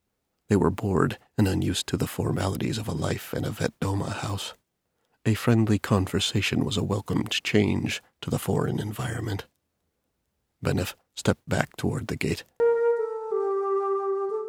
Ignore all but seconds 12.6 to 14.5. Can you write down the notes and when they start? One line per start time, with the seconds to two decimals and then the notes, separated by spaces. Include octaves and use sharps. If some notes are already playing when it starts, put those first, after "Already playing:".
Already playing: A#4
12.98 A4
13.32 G4
14.30 A4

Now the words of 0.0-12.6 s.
They were bored and unused to the formalities of a life in a Vetdoma house. A friendly conversation was a welcomed change to the foreign environment. Benef stepped back toward the gate